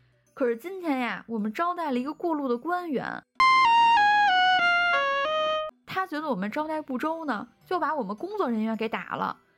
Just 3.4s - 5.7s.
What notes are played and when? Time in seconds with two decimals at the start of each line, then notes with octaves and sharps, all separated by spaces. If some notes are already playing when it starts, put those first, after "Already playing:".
Already playing: C6
3.65 A#5
3.97 G#5
4.29 F#5
4.61 F5
4.93 C#5
5.25 D#5